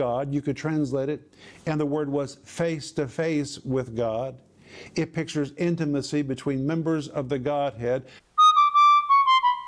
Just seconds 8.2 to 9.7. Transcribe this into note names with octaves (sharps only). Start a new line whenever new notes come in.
D#6
D6
D6
C#6
C6
B5